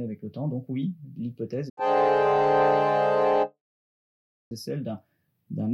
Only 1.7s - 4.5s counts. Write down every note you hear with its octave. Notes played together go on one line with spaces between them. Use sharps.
D3 G#3 G#4 C5 G5 A5